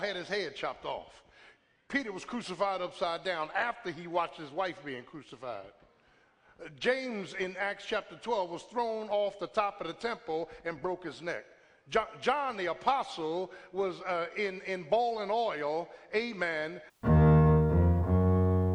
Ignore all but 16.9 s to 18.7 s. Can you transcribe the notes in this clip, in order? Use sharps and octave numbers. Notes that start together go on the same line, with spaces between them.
D#2 D#3
F2
F#2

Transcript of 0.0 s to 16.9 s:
had his head chopped off. Peter was crucified upside down after he watched his wife being crucified. James in Acts chapter 12 was thrown off the top of the temple and broke his neck. John, the apostle was uh, in, in boiling oil, amen,